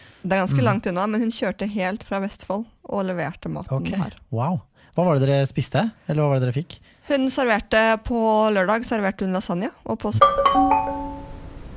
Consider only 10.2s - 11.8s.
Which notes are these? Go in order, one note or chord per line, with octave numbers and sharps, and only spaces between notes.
C#5 D6
C#5
C#6
C#4
C#5 A5
C#5